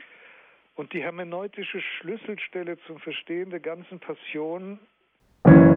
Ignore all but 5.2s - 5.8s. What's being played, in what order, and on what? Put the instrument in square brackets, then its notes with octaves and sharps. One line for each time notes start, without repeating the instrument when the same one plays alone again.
[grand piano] F#1 F#2 E3 C#4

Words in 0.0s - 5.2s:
Und die hermeneutische Schlüsselstelle zum Verstehen der ganzen Passion